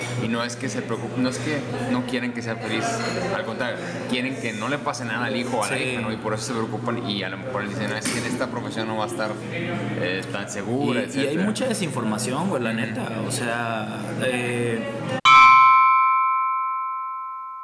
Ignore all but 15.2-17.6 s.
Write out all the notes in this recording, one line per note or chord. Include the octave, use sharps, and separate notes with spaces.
C6 D6 E6 C#7 D7